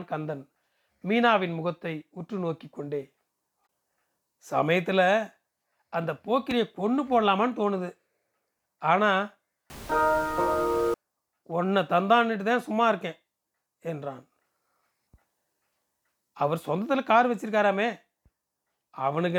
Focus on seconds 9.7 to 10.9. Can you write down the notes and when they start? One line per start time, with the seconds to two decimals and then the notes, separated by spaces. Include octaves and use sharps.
9.89 D#4 A#4 D#5
10.38 F3 A#3 D#4